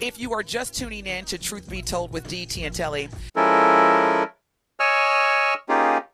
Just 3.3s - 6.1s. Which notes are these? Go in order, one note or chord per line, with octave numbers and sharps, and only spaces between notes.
F3 G#3 C#4 E4 A4 A#4
C#5 D#5 G#5 C#6 E6 F6
A#3 C#4 D#4 F4 G4 G#4